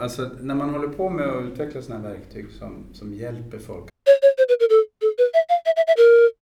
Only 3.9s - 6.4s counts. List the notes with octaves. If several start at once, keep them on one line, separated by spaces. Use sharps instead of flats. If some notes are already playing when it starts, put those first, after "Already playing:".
C#5
C#5
C5
B4
A#4
A4
A4
B4
E5
F5
E5
E5
E5
A#4